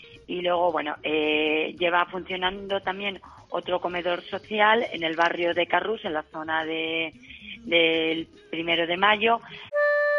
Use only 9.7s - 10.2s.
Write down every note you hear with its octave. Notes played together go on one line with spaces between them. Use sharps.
D5